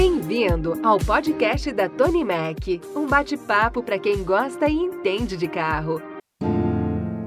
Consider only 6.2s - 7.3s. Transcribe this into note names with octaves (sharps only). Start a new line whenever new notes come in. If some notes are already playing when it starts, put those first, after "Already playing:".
F2 A2 D3 F3 G#3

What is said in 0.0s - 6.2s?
Bem-vindo ao podcast da Tony Mac, um bate-papo para quem gosta e entende de carro.